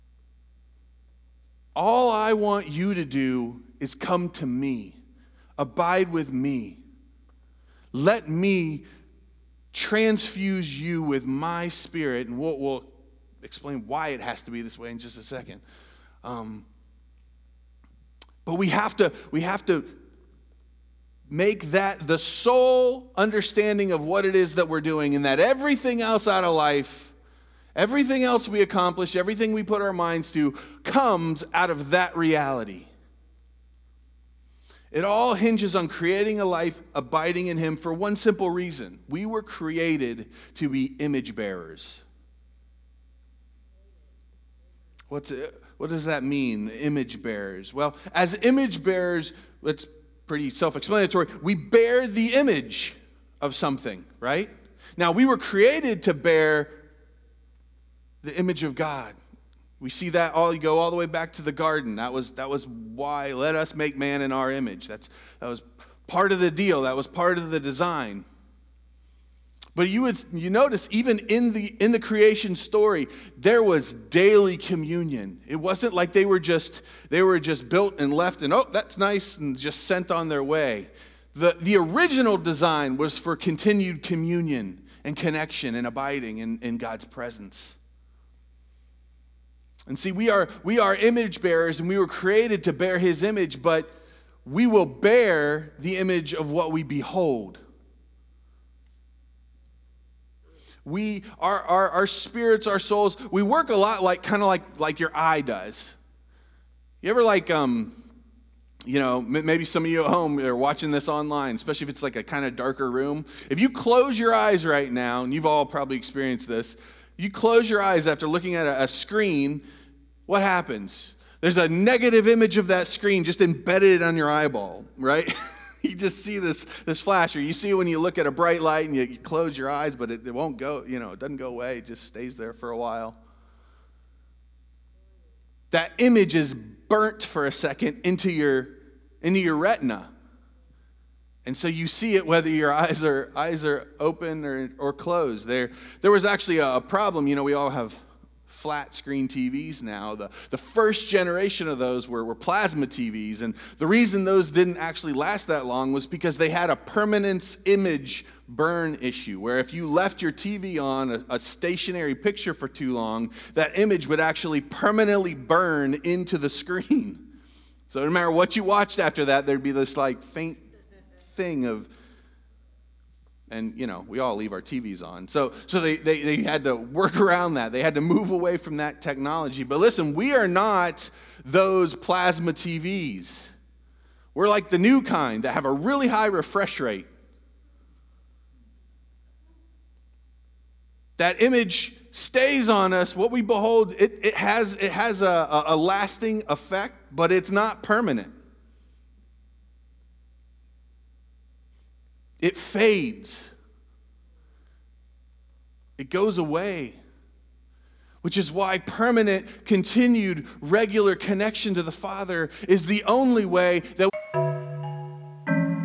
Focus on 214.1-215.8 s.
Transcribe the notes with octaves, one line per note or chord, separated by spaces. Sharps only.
D#5
D3 F#4 E5
G#5
E3 F3 G#3 C4 C#4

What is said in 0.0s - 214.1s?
All I want you to do is come to me, abide with me. Let me transfuse you with my spirit, and we'll, we'll explain why it has to be this way in just a second. Um, but we have to, we have to make that the sole understanding of what it is that we're doing, and that everything else out of life Everything else we accomplish, everything we put our minds to, comes out of that reality. It all hinges on creating a life abiding in Him for one simple reason we were created to be image bearers. What's, what does that mean, image bearers? Well, as image bearers, it's pretty self explanatory. We bear the image of something, right? Now, we were created to bear the image of God. We see that all you go all the way back to the garden. That was that was why let us make man in our image. That's that was part of the deal. That was part of the design. But you would you notice even in the in the creation story, there was daily communion. It wasn't like they were just they were just built and left and oh that's nice and just sent on their way. The the original design was for continued communion and connection and abiding in, in God's presence. And see, we are, we are image bearers and we were created to bear his image, but we will bear the image of what we behold. We, our, our, our spirits, our souls, we work a lot like kind of like, like your eye does. You ever like, um, you know, maybe some of you at home are watching this online, especially if it's like a kind of darker room. If you close your eyes right now, and you've all probably experienced this, you close your eyes after looking at a, a screen what happens? There's a negative image of that screen just embedded on your eyeball, right? you just see this, this flash, or you see when you look at a bright light and you, close your eyes, but it, it won't go, you know, it doesn't go away, it just stays there for a while. That image is burnt for a second into your, into your retina. And so you see it whether your eyes are, eyes are open or, or closed. There, there was actually a problem. You know, we all have flat screen TVs now. The, the first generation of those were, were plasma TVs. And the reason those didn't actually last that long was because they had a permanence image burn issue, where if you left your TV on a, a stationary picture for too long, that image would actually permanently burn into the screen. So no matter what you watched after that, there'd be this like faint thing of and you know we all leave our tvs on. So so they, they, they had to work around that. They had to move away from that technology. But listen we are not those plasma tvs we're like the new kind that have a really high refresh rate. That image stays on us. What we behold it, it has it has a, a lasting effect but it's not permanent It fades, it goes away. Which is why permanent, continued, regular connection to the Father is the only way that